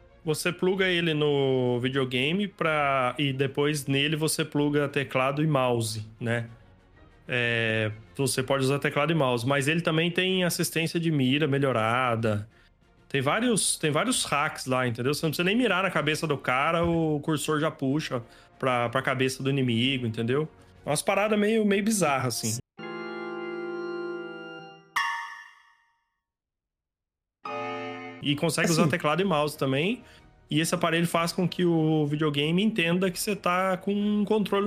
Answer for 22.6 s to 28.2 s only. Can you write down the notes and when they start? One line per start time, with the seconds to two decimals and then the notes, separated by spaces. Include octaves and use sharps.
22.79 E3 A3 F4 G4 G#4 F6
24.96 A#5 C#6 A6 A#6
27.45 A#2 C4 A4 D5 F#5 G#5 D#6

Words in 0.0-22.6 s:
Você pluga ele no videogame pra... e depois nele você pluga teclado e mouse, né? É, Você pode usar teclado e mouse, mas ele também tem assistência de mira melhorada. Tem vários, tem vários hacks lá, entendeu? Você não precisa nem mirar na cabeça do cara, o cursor já puxa pra, pra cabeça do inimigo, entendeu? É umas paradas meio, meio bizarras, assim.